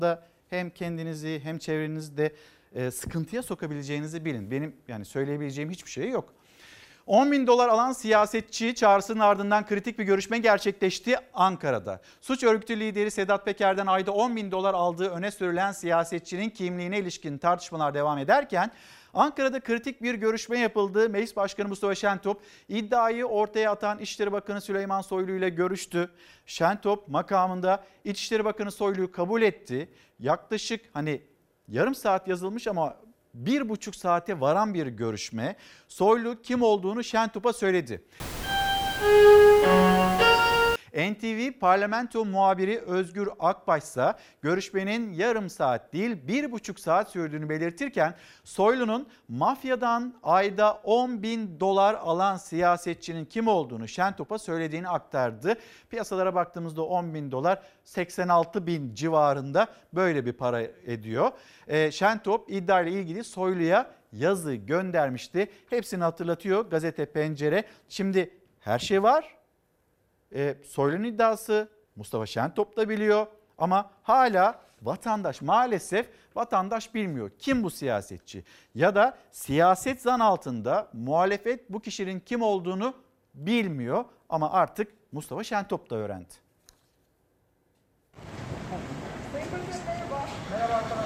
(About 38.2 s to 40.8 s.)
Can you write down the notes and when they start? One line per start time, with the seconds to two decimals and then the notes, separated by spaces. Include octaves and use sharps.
38.44 G5
39.02 G#4
39.63 F#3
40.19 A#4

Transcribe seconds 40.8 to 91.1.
NTV parlamento muhabiri Özgür Akbaş ise görüşmenin yarım saat değil bir buçuk saat sürdüğünü belirtirken Soylu'nun mafyadan ayda 10 bin dolar alan siyasetçinin kim olduğunu Şentop'a söylediğini aktardı. Piyasalara baktığımızda 10 bin dolar 86 bin civarında böyle bir para ediyor. E, Şentop iddia ile ilgili Soylu'ya yazı göndermişti. Hepsini hatırlatıyor gazete Pencere. Şimdi her şey var. E, Soylu'nun iddiası Mustafa Şentop da biliyor ama hala vatandaş maalesef vatandaş bilmiyor. Kim bu siyasetçi? Ya da siyaset zan altında muhalefet bu kişinin kim olduğunu bilmiyor ama artık Mustafa Şentop da öğrendi.